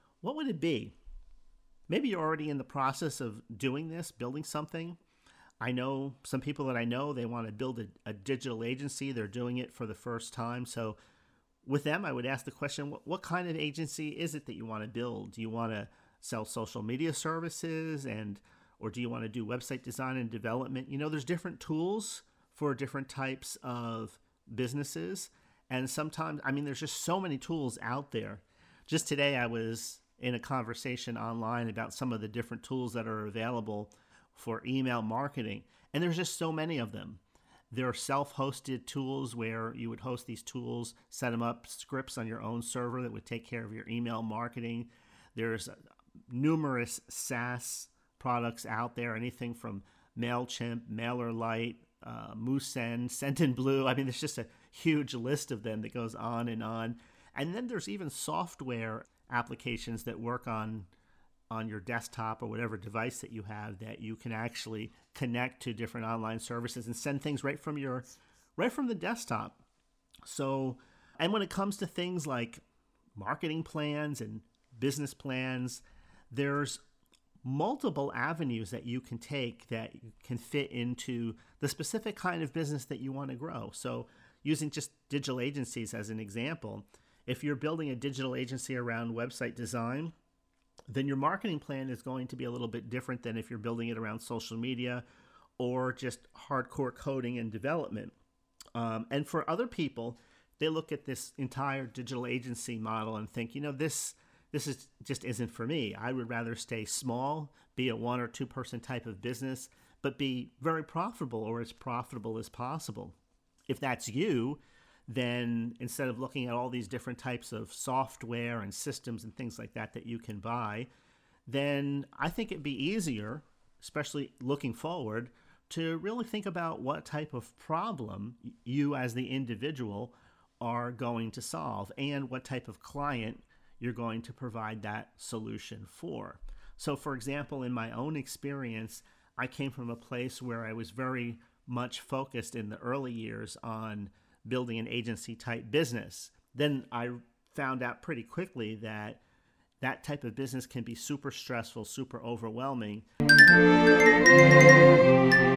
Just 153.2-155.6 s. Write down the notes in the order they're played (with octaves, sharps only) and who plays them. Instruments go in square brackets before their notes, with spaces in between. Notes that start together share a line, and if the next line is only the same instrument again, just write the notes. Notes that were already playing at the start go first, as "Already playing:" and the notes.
Already playing: [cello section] D3 A#3
[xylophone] G6
A6
[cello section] F3 A#3 D4 A4 [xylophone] G6
[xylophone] G6
C7
A#6
[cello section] D3 F3 C4 F4 C5 [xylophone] A#6
[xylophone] C7
A#6
C7
A#6
[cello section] C3 F3 C4 G4
[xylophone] A6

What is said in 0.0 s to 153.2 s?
what would it be? Maybe you're already in the process of doing this, building something. I know some people that I know, they want to build a, a digital agency. They're doing it for the first time. So with them, I would ask the question what, what kind of agency is it that you want to build? Do you want to sell social media services and or do you want to do website design and development? You know, there's different tools for different types of businesses. And sometimes, I mean, there's just so many tools out there. Just today, I was in a conversation online about some of the different tools that are available for email marketing. And there's just so many of them. There are self hosted tools where you would host these tools, set them up, scripts on your own server that would take care of your email marketing. There's numerous SaaS products out there, anything from MailChimp, MailerLite, uh, Moosend, Sendinblue. I mean, there's just a huge list of them that goes on and on. And then there's even software applications that work on on your desktop or whatever device that you have that you can actually connect to different online services and send things right from your right from the desktop. So, and when it comes to things like marketing plans and business plans, there's multiple avenues that you can take that can fit into the specific kind of business that you want to grow. So, using just digital agencies as an example, if you're building a digital agency around website design, then your marketing plan is going to be a little bit different than if you're building it around social media or just hardcore coding and development. Um, and for other people, they look at this entire digital agency model and think, you know, this this is just isn't for me. I would rather stay small, be a one or two person type of business, but be very profitable or as profitable as possible. If that's you, then instead of looking at all these different types of software and systems and things like that that you can buy, then I think it'd be easier, especially looking forward, to really think about what type of problem you as the individual are going to solve and what type of client you're going to provide that solution for. So, for example, in my own experience, I came from a place where I was very much focused in the early years on building an agency type business. Then I found out pretty quickly that that type of business can be super stressful, super overwhelming.